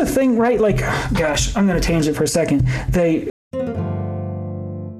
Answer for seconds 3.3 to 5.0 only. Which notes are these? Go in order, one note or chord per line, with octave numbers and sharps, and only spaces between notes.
C4
B3
A#3
G2 D3 F3 A3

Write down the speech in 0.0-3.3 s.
a thing, right? Like, gosh, I'm going to tangent for a second. They.